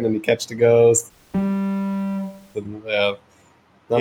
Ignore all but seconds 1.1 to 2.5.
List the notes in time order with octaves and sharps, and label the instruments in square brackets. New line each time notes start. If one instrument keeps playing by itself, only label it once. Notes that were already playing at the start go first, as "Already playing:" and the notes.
[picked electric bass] G3